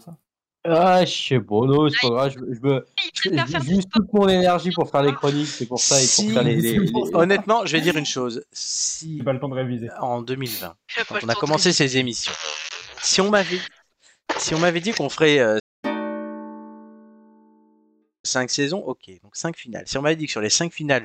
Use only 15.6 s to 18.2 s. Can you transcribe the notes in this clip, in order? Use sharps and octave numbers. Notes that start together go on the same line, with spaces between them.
A3 D#4 F#4 D5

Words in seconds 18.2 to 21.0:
5 saisons, ok, donc 5 finales. Si on m'avait dit que sur les 5 finales,